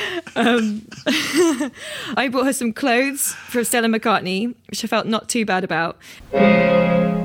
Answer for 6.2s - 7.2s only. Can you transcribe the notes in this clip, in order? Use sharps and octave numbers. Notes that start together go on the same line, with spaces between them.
C#3 F3 G#3 C5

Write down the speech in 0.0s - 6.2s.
Um, I bought her some clothes for Stella McCartney, which I felt not too bad about,